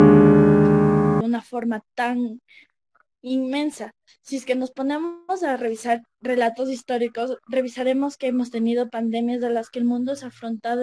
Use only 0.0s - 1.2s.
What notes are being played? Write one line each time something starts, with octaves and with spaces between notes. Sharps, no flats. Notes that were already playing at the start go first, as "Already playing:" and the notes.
Already playing: D#2 D3 G#3 D4